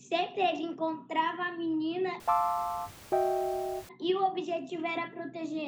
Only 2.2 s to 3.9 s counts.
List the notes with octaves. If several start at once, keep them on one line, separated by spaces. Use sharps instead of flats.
F5 A5 C6 D6 E6
F#4 D#5 E5 G5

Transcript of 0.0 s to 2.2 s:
sempre ele encontrava a menina